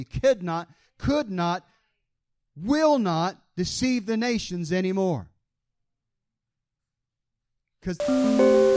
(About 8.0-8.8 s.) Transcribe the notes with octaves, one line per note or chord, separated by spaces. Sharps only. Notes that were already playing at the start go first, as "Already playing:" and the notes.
Already playing: D5
C4
A3
G4 C5
G4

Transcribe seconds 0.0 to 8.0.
could not, could not, will not deceive the nations anymore. Because